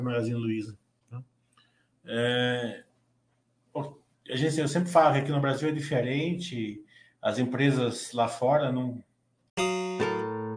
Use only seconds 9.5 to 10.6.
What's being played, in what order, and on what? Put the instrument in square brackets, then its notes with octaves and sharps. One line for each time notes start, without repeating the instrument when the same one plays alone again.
[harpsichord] F#3 F5 D#6
[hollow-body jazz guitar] A2 A4 A#4